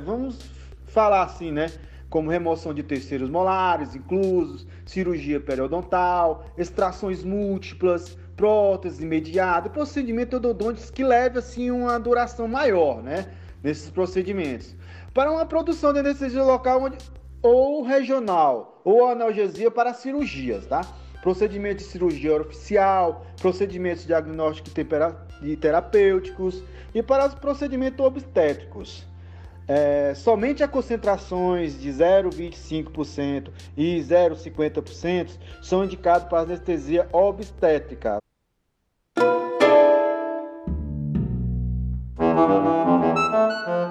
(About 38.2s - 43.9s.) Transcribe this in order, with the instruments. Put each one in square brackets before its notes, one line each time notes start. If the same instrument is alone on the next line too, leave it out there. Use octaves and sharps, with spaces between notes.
[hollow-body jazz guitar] F4 B4
D4 E4 G#4 A4 D5 D#5
[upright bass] D2
B1
[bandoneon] E2
E3
G2
E3
F2
E2
E6
A3
F#6
F3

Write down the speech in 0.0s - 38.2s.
Vamos falar assim, né? Como remoção de terceiros molares inclusos, cirurgia periodontal, extrações múltiplas, prótese imediata, procedimento odontológico que leve assim uma duração maior, né, nesses procedimentos. Para uma produção de anestesia local onde, ou regional ou analgesia para cirurgias, tá? Procedimento de cirurgia oficial, procedimentos diagnósticos e terapêuticos e para os procedimentos obstétricos. É, somente a concentrações de 0,25% e 0,50% são indicados para anestesia obstétrica.